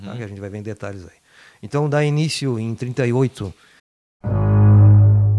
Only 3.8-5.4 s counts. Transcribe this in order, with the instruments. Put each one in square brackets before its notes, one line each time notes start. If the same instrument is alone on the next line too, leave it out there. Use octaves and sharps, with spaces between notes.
[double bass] G#1 G#2